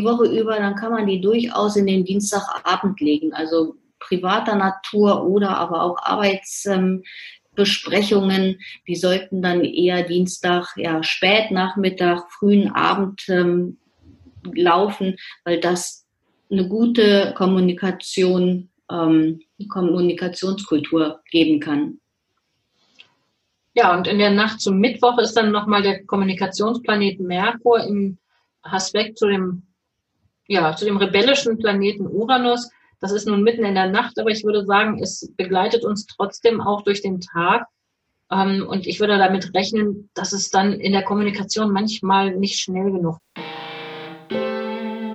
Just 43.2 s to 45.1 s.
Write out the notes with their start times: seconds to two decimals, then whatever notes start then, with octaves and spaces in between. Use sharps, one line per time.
43.37 E3 A#4
44.31 A3 G4 C5